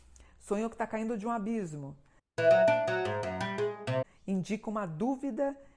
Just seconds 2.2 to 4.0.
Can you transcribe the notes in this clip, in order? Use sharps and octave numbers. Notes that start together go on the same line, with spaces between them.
E3
F#3
D4
F#3
G#2
F#2
G3
G#3
C3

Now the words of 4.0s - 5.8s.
Indica uma dúvida